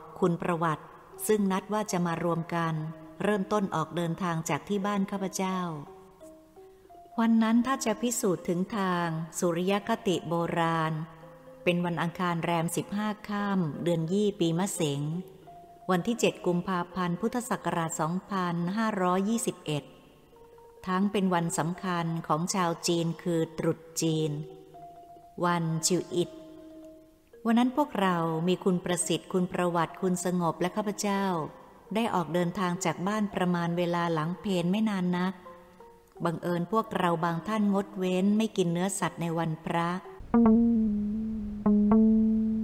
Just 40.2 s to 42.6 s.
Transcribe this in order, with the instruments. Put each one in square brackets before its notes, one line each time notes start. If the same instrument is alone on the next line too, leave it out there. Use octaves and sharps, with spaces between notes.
[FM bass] A#3
A3
A#3
A3
G#3
A3
G#3
G#3
A3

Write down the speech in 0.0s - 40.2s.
คุณประวัติซึ่งนัดว่าจะมารวมกันเริ่มต้นออกเดินทางจากที่บ้านข้าพเจ้าวันนั้นถ้าจะพิสูจน์ถึงทางสุริยคติโบราณ เป็นวันอังคารแรม 15 ค่ำเดือนยี่ปีมะเสง วันที่ 7 กุมภาพันธ์พุทธศักราช 2521 ทั้งเป็นวันสำคัญของชาวจีนคือตรุษจีน วันชิวอิกวันนั้นพวกเรามีคุณประสิทธิ์คุณประวัติคุณสงบและข้าพเจ้าได้ออกเดินทางจากบ้านประมาณเวลาหลังเพลไม่นานนักบังเอิญพวกเราบางท่านงดเว้นไม่กินเนื้อสัตว์ในวันพระ